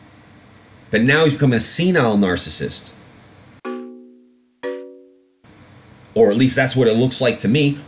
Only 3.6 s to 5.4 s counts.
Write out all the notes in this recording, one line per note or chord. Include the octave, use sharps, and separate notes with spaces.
B3 D#4 F#4 A4 C5
C#4 F#4 B4 D5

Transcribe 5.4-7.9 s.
Or at least that's what it looks like to me.